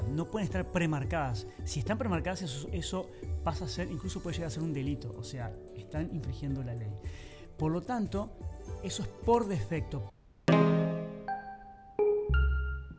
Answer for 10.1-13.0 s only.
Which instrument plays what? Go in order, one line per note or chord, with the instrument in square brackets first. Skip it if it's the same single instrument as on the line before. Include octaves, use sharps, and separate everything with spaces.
[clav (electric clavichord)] C3 G#3 [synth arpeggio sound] E3 G4 D5
[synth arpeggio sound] G5
G#4
C2 F6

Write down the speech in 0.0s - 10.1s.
No pueden estar premarcadas. Si están premarcadas eso, pasa a ser, incluso puede llegar a ser un delito, o sea, están infringiendo la ley. Por lo tanto, eso es por defecto.